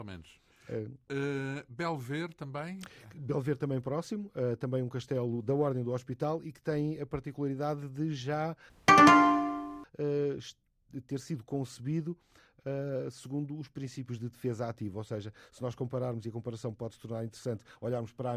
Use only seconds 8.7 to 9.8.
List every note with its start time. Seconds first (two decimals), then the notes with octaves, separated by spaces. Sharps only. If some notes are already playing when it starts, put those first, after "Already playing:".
8.88 G4
8.98 D4
9.07 F4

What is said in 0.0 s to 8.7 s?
ou menos. Uh, Belver também? Belver também próximo, uh, também um castelo da Ordem do Hospital e que tem a particularidade de já